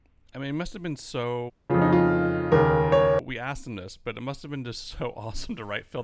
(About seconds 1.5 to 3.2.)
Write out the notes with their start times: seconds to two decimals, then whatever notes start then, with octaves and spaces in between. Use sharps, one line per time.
1.70 F2 C#3 F4
1.82 D#4
1.92 F4
2.52 D#2 C#3 A#4
2.92 C#5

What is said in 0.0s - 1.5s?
I mean, it must have been so.